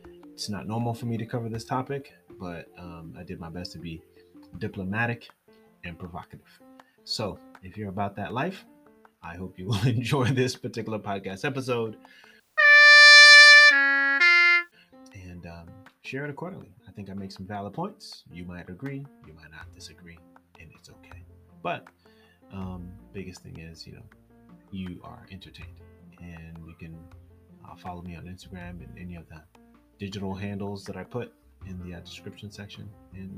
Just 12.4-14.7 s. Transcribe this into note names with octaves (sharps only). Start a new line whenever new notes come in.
D5
C#4
F4